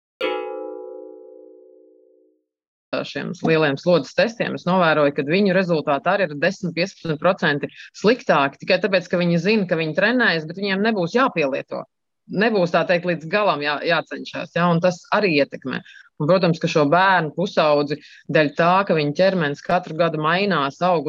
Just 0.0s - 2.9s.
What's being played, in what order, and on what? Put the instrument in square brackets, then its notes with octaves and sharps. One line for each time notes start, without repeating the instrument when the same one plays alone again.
[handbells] D#4 F#4 A4 B4 C5